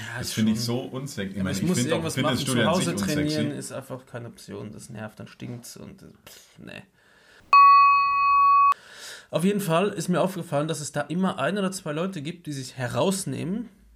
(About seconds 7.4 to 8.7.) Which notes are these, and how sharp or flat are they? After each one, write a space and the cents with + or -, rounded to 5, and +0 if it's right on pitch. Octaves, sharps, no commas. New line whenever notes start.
C#6 +25